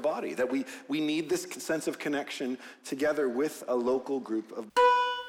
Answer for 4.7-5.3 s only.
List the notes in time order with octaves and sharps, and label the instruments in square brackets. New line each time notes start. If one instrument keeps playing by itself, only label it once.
[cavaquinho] B4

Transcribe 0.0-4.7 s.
body, that we, we need this sense of connection together with a local group of